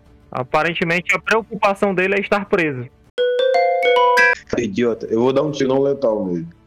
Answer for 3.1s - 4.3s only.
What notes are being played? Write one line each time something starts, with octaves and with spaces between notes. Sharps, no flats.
B4
C5
F5
B4 C#7
B5
G6 G#6 B6 D7 E7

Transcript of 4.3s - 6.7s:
Idiota, eu vou dar um tiro não letal nele.